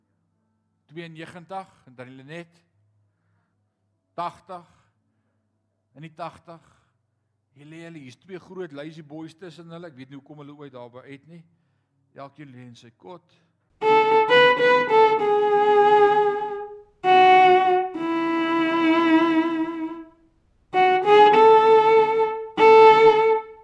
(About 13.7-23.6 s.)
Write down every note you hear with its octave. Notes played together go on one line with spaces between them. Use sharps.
A4
B4
B4
A4
G#4
F#4
E4
F#4
G#4
A4
A4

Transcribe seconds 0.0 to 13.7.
92 en tannie Lenet 80 in die 80 Hier lê hulle, hier's twee groot lazy boys tussen hulle. Ek weet nie hoekom hulle ooit daarby uit nie. Elkeen lê in sy kot